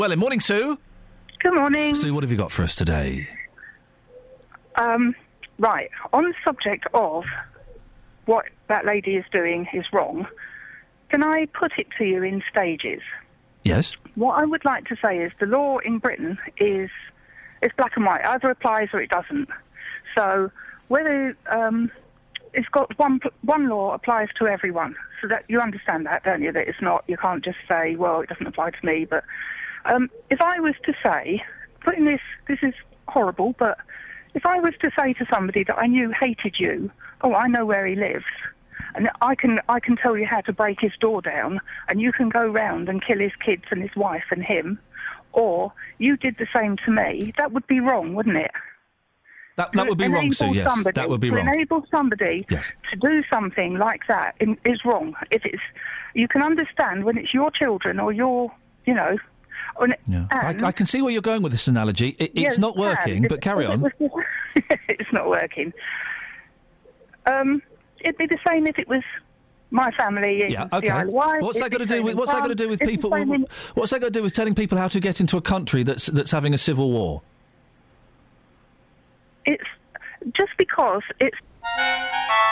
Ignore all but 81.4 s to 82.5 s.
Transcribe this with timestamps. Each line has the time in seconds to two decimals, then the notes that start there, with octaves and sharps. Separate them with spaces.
81.64 F5 A#5
81.77 C4 F#5 G#5
81.96 F#5
82.12 G5 G#5 A#5
82.29 E5 A5 C#6